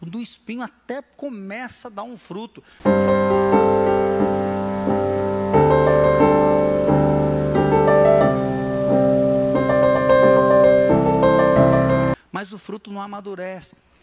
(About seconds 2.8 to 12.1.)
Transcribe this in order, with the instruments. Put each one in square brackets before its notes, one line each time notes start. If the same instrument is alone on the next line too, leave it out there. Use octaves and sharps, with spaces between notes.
[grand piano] G2 G3 C4 C5
C5
G4
G2 G3 C4 A4
G4
G2 G3 C4
G2 G3 C4
D2 D3 G3 C4 A4
C5
D5
C5
D2 D3 G3 C4 A4
D2 D3 G3 C4
D2 D3 G3 C4 G4
A4
D5
E5
C3 G3 C4 D5
C3 G3 C4
C3 G3 C4 C5
D5
C5
D5
C5
C3 G3 C4 D5
C5
D5
C5
C2 C3 E3 A4
A4
C5
D5
C2 C3 E3 E5
D5
C5